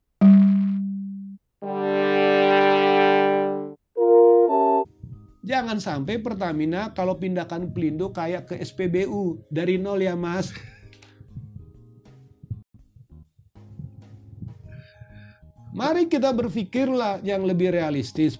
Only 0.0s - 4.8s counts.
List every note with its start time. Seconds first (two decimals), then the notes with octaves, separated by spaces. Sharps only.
0.21 G3
1.64 D3 G3
3.98 F4 A#4
4.49 C#4 G4 A#4 E5 A5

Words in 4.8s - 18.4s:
Jangan sampai Pertamina kalau pindahkan Pelindo kayak ke SPBU dari nol ya Mas. Mari kita berpikirlah yang lebih realistis.